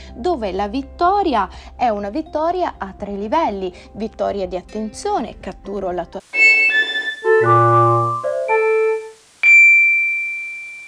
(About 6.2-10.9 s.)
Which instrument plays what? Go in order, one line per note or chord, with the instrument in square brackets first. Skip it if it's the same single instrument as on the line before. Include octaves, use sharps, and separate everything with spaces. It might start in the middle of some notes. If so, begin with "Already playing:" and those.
[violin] C#7 E7
A6
[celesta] F#4 [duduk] A4
[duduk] A#2 [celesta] D6 F#6 B6
[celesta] C6 D6
C5 D5 E5
[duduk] A4 [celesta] A5 D7
[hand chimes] D7